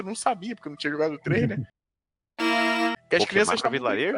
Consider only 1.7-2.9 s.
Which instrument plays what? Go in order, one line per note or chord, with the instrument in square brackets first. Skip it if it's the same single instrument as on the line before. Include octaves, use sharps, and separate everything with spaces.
[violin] A#3 A#6 [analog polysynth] E4 F5 E7